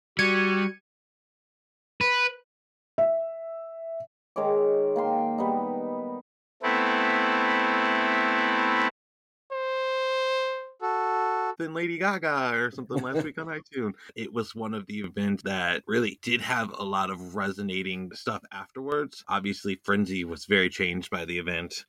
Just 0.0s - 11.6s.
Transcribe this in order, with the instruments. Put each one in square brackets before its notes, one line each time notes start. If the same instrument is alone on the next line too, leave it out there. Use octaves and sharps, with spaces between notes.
[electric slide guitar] G3 [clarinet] F#4 [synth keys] G#6 C#7 D#7
[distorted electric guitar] B4
[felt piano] E5
[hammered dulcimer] D#3 G#3 C#5 D6
A#3 G5 C6
G3 B3 D#4
[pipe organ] A3 B3 C4 E4
[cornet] C5
[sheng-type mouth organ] F#4 A4